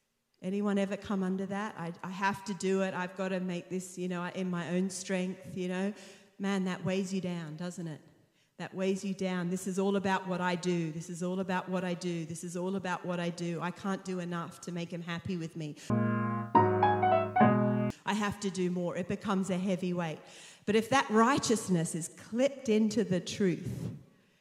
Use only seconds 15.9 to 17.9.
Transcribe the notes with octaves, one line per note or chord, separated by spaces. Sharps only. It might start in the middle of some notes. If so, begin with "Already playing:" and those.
Already playing: A#2 G#3
G#2 F#3 A#5
G#5
F#5
E5
F#5
B2 G#3 G#5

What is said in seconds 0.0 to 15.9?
Anyone ever come under that? I, I have to do it. I've got to make this, you know, in my own strength, you know. Man, that weighs you down, doesn't it? That weighs you down. This is all about what I do. This is all about what I do. This is all about what I do. I can't do enough to make him happy with me.